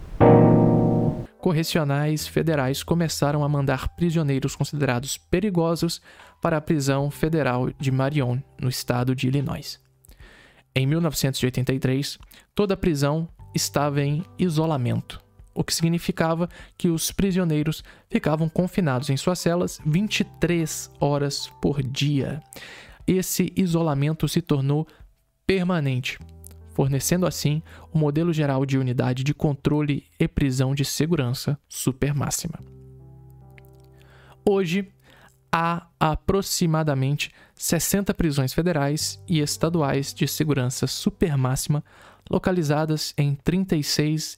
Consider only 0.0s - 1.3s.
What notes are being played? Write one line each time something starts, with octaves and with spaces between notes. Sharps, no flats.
A#2 D#3 E3 F#3 C4 D4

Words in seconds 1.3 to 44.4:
correcionais federais começaram a mandar prisioneiros considerados perigosos para a prisão federal de Marion, no estado de Illinois. Em 1983, toda a prisão estava em isolamento, o que significava que os prisioneiros ficavam confinados em suas celas 23 horas por dia. Esse isolamento se tornou permanente, fornecendo assim o modelo geral de unidade de controle e prisão de segurança super máxima. Hoje, há aproximadamente 60 prisões federais e estaduais de segurança super máxima localizadas em 36